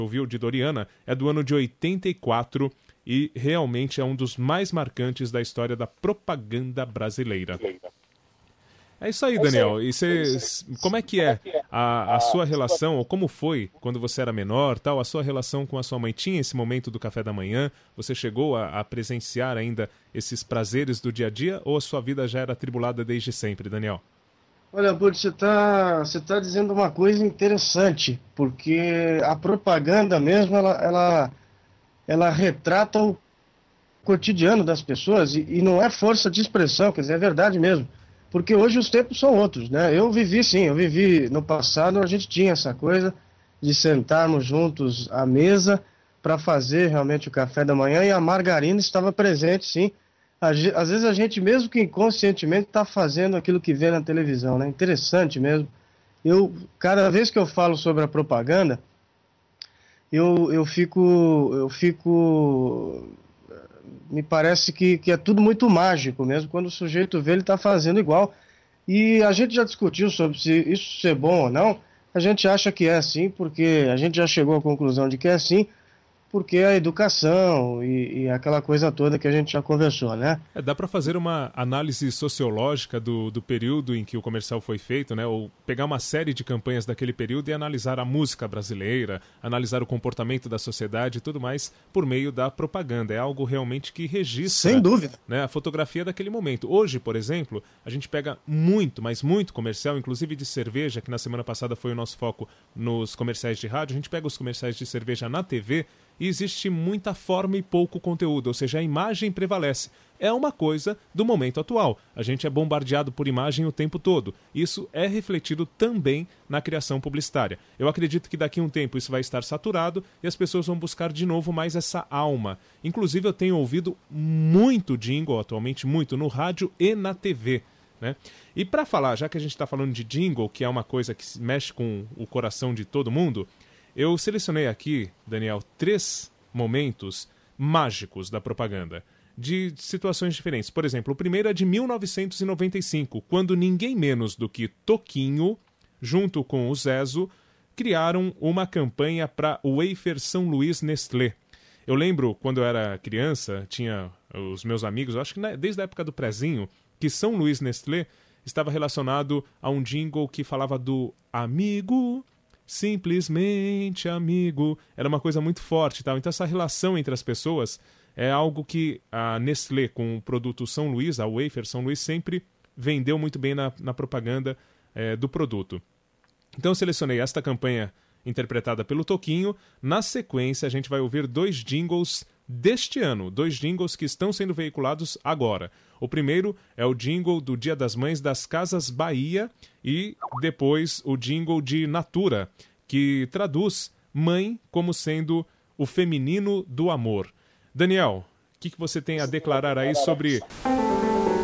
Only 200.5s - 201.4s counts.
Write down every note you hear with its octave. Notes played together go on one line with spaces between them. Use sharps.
C4
A3
G3
A3
G3
F#3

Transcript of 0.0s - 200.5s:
ouviu de Doriana é do ano de 84 e realmente é um dos mais marcantes da história da propaganda brasileira. É isso aí, Daniel. E cê, como é que é a, a sua relação, ou como foi quando você era menor, tal, a sua relação com a sua mãe? Tinha esse momento do café da manhã? Você chegou a, a presenciar ainda esses prazeres do dia a dia, ou a sua vida já era atribulada desde sempre, Daniel? Olha, Bud, você está você tá dizendo uma coisa interessante, porque a propaganda mesmo, ela, ela, ela retrata o cotidiano das pessoas e, e não é força de expressão, quer dizer, é verdade mesmo porque hoje os tempos são outros, né? Eu vivi sim, eu vivi no passado, a gente tinha essa coisa de sentarmos juntos à mesa para fazer realmente o café da manhã e a margarina estava presente, sim. Às vezes a gente, mesmo que inconscientemente, está fazendo aquilo que vê na televisão, né? Interessante mesmo. Eu, cada vez que eu falo sobre a propaganda, eu, eu fico, eu fico me parece que, que é tudo muito mágico mesmo. Quando o sujeito vê, ele está fazendo igual. E a gente já discutiu sobre se isso ser bom ou não. A gente acha que é assim, porque a gente já chegou à conclusão de que é assim, porque a educação e, e, aquela coisa toda que a gente já conversou, né? É, dá para fazer uma análise sociológica do, do período em que o comercial foi feito, né? Ou pegar uma série de campanhas daquele período e analisar a música brasileira, analisar o comportamento da sociedade e tudo mais por meio da propaganda. É algo realmente que registra. Sem dúvida. Né, a fotografia daquele momento. Hoje, por exemplo, a gente pega muito, mas muito comercial, inclusive de cerveja, que na semana passada foi o nosso foco nos comerciais de rádio. A gente pega os comerciais de cerveja na TV e existe muita forma e pouco conteúdo, ou seja, a imagem prevalece. É uma coisa do momento atual. A gente é bombardeado por imagem o tempo todo. Isso é refletido também na criação publicitária. Eu acredito que daqui a um tempo isso vai estar saturado e as pessoas vão buscar de novo mais essa alma. Inclusive, eu tenho ouvido muito jingle atualmente, muito no rádio e na TV. Né? E para falar, já que a gente está falando de jingle, que é uma coisa que mexe com o coração de todo mundo, eu selecionei aqui, Daniel, três momentos mágicos da propaganda, de situações diferentes. Por exemplo, o primeiro é de 1995, quando ninguém menos do que Toquinho, junto com o Zezo, criaram uma campanha para o Wafer São Luís Nestlé. Eu lembro quando eu era criança, tinha os meus amigos, acho que desde a época do prezinho, que São Luís Nestlé estava relacionado a um jingle que falava do amigo simplesmente amigo. Era uma coisa muito forte tal. Então essa relação entre as pessoas é algo que a Nestlé com o produto São Luís, a Wafer São Luís, sempre vendeu muito bem na, na propaganda é, do produto. Então eu selecionei esta campanha interpretada pelo Toquinho. Na sequência, a gente vai ouvir dois jingles deste ano, dois jingles que estão sendo veiculados agora. O primeiro é o jingle do Dia das Mães das Casas Bahia e depois o jingle de Natura, que traduz mãe como sendo o feminino do amor. Daniel, que, que você tem a declarar aí sobre